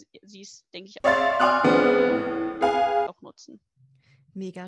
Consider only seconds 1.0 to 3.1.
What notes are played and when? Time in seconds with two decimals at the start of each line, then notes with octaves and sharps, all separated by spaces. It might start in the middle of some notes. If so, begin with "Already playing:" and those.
1.04 C#5 D5 E5 F5 C6 A6
1.40 D5 G#5 C6 D6 F6 F#6
1.63 C#3 F3 G#3 B3 C4 D4
2.10 A2
2.61 G#4 B4 F5 G#5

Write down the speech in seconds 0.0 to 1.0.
sie es, denke ich,